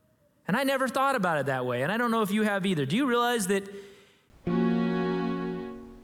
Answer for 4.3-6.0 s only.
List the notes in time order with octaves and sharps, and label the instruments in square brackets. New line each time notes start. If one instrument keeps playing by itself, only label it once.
[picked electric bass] F3 [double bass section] A#3 [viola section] C#4 F#4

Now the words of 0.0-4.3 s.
And I never thought about it that way. And I don't know if you have either. Do you realize that?